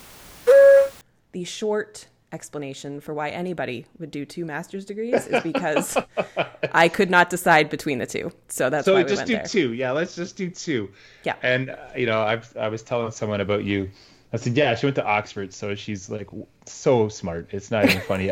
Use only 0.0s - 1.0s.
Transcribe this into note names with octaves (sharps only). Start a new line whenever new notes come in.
B4
C#5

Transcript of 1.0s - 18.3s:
the short explanation for why anybody would do two master's degrees is because I could not decide between the two. So that's so why we went there. So just do there. two. Yeah, let's just do two. Yeah. And uh, you know, I've I was telling someone about you. I said, yeah, she went to Oxford, so she's like so smart. It's not even funny.